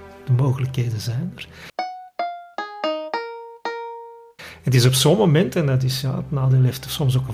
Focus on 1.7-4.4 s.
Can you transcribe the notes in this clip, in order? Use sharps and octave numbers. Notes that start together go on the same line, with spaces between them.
F#5
F5
G#4
D#4
A#4
A#4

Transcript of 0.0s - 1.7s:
De mogelijkheden zijn er.